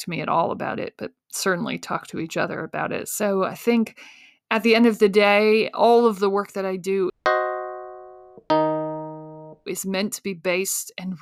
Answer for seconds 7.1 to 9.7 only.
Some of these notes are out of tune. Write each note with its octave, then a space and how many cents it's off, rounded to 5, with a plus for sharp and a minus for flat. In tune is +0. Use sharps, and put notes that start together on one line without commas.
F#4 +0 C5 -5 D#5 +0
D#3 +0 D#4 +0